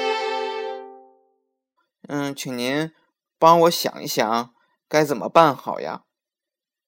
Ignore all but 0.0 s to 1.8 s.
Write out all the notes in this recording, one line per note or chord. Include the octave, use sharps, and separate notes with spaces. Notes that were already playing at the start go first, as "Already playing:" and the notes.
Already playing: C4 G4 A4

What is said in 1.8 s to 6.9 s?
嗯，请您帮我想一想该怎么办好呀。